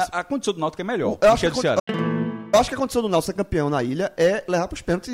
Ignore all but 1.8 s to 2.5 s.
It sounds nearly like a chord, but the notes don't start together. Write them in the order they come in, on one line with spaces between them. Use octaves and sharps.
A3 E3 A#2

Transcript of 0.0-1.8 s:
na- a condição do Náutico é melhor. eu, acho que que, a a do con- Ceará.